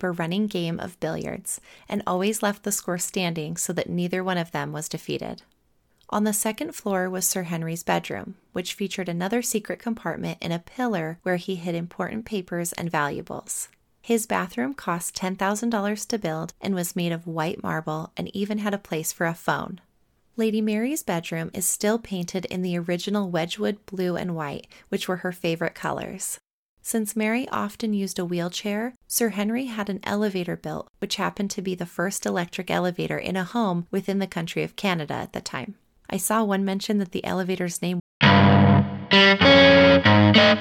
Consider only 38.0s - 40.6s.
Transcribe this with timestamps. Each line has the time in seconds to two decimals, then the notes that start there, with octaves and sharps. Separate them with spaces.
38.23 C#2 G2
39.13 G3
39.41 F2 C#4
40.05 G#2
40.35 A3 D#5